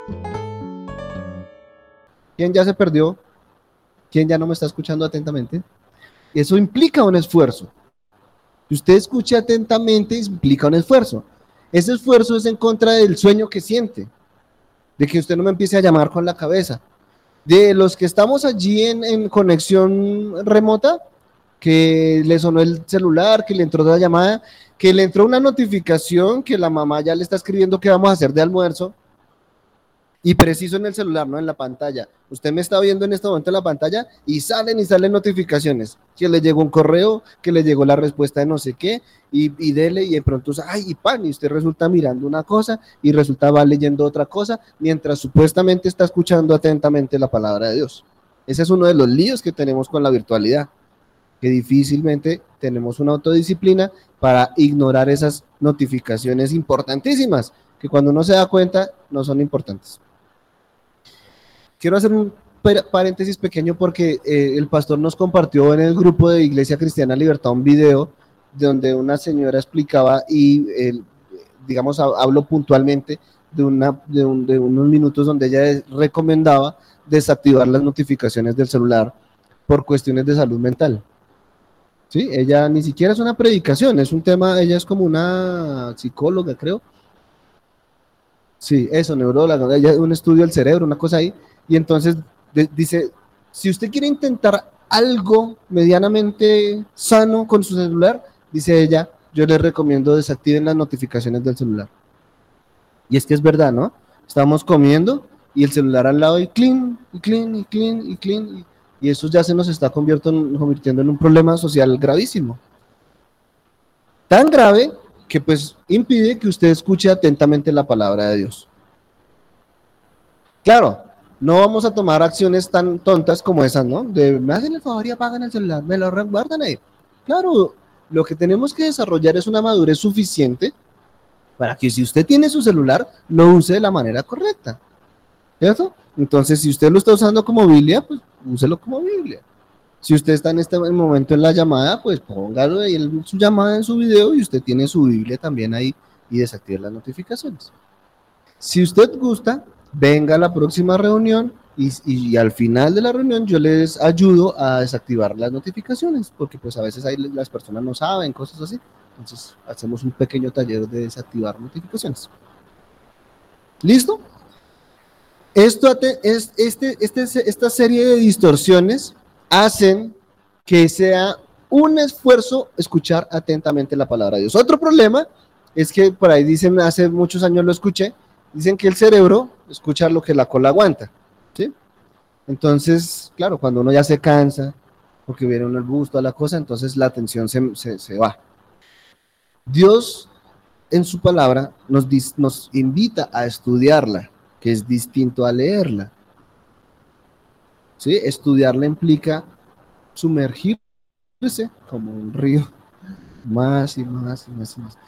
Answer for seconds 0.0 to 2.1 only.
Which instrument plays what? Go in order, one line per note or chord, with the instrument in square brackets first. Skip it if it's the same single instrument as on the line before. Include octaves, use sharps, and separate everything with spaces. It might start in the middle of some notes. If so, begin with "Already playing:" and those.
Already playing: [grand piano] A4 B4
[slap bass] F2 F3 G#3
[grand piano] G#4
[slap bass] G#2 [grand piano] A4
[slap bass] F#3 C#4
[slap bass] F#1 [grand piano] C#5
[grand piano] D5
C#5
[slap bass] F#2 F3